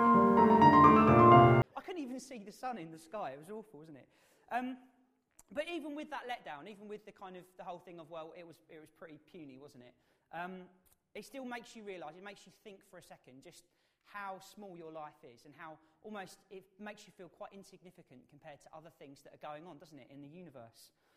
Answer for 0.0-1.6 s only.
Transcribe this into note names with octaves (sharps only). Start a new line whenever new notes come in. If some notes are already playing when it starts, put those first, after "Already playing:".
Already playing: A#3 C6
G3
A3 A#5
A#5
D3 A#5
C6
A3 D6
E6
A#2 D6
C6
C3 F5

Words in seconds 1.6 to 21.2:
I couldn't even see the sun in the sky. It was awful, wasn't it? Um, but even with that letdown, even with the kind of the whole thing of well, it was it was pretty puny, wasn't it? Um, it still makes you realise. It makes you think for a second just how small your life is and how almost it makes you feel quite insignificant compared to other things that are going on, doesn't it, in the universe?